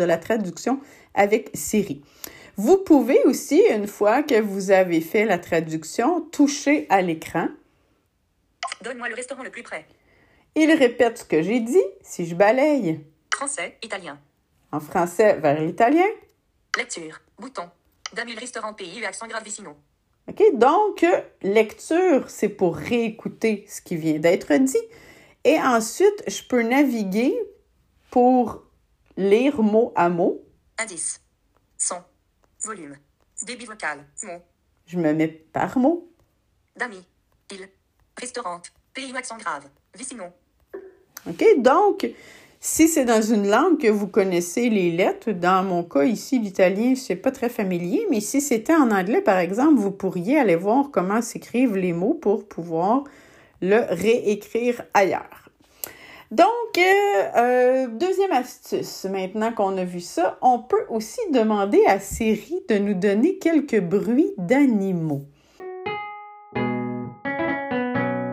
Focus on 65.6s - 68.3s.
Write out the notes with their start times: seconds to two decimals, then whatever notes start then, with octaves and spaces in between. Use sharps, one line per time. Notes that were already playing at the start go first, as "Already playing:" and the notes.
Already playing: F#4
65.86 G#4
66.55 B2 G#3 G#4
67.25 C#4
67.39 E4
67.48 C#4
67.71 B3
67.94 B2 F#3 C#4